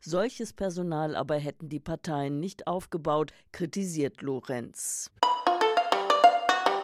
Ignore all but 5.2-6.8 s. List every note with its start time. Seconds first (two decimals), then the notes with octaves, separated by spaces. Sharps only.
5.23 B5
5.47 F4
5.61 A4
5.77 F5
5.92 G3
6.10 D5
6.24 F5
6.49 F#4
6.66 G3